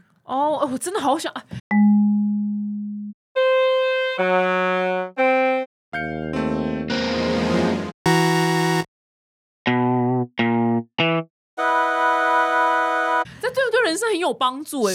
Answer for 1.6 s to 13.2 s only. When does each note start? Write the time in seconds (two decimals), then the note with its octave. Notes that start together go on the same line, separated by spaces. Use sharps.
1.71 G#3
3.36 C5
4.17 F#3
5.17 C4
5.93 D#2 F5 G6 C#7
6.33 A3 C4
6.90 E2 F3 G#3 A#3 C4 F#6
7.49 F#2
8.06 E3 F#4 A#5
9.67 B2
10.39 A#2
11.00 E3
11.58 E4 B4 D#5 F#5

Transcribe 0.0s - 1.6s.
哦，哎我真的好想，哎